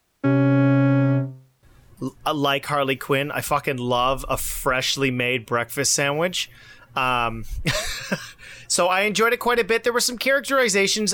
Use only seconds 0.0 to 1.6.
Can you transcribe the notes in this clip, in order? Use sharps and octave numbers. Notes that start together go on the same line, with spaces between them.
C3 C#4